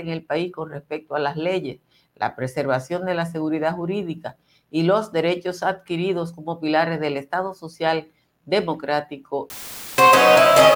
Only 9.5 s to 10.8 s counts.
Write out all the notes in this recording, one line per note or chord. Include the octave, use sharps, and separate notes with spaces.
F#4 C5
F#3 B3 C#4 D#4
E4
D#3 C#4 D#4 D#5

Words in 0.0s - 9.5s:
en el país con respecto a las leyes la preservación de la seguridad jurídica y los derechos adquiridos como pilares del Estado social, democrático